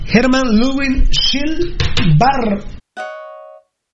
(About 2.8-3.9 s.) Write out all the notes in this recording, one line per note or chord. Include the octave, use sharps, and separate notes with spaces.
C#5 D#5 F#5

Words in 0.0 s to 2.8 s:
Herman Ludwig Schell Bar,